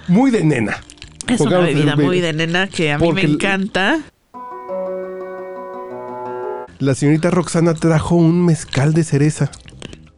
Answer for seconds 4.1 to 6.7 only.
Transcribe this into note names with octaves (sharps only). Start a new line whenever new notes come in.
B3
F#4
F#3
F#4
F#4
F#4
F#4
B3
B3
B2
B2
B2
G#4